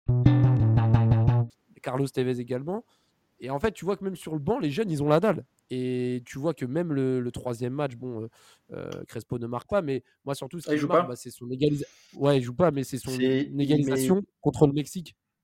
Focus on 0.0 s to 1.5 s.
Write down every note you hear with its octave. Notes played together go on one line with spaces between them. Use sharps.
B2
B2 D4
B2
A2
A2
A2
A2
A#2